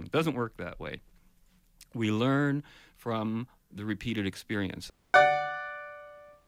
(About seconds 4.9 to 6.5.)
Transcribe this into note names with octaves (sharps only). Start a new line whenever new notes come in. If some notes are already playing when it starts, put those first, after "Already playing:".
D5 F#5